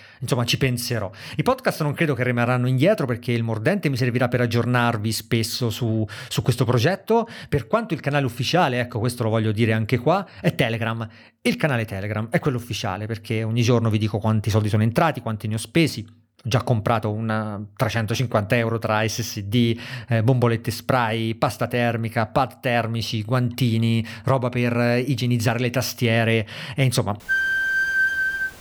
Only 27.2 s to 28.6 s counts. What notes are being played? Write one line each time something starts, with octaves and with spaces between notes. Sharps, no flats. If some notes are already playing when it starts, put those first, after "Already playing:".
G6